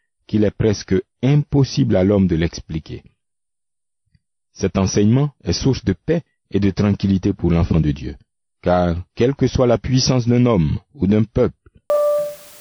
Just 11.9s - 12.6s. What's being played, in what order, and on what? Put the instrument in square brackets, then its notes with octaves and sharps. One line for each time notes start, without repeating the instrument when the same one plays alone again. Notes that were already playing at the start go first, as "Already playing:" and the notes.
Already playing: [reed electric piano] D5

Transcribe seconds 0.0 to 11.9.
qu'il est presque impossible à l'homme de l'expliquer. Cet enseignement est source de paix et de tranquillité pour l'enfant de Dieu, car quelle que soit la puissance d'un homme ou d'un peuple,